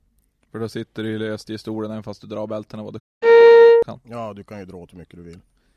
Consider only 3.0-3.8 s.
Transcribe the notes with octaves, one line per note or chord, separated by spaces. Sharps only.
A#4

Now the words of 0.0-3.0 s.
För då sitter du ju löst i stolen även fast du drar bältena vad du